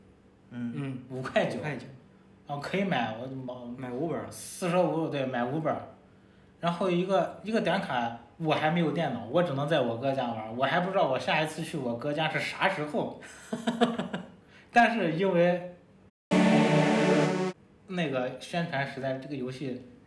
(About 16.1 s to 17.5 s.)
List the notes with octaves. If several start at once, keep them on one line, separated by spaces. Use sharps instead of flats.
D#3 F#3 A3 D4
F#3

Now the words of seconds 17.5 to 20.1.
那个宣传实在这个游戏